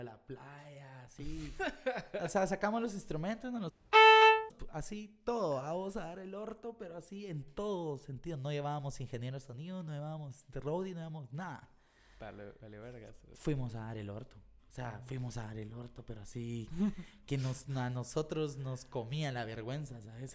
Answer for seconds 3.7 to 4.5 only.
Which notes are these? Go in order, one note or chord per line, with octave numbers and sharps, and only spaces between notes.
A4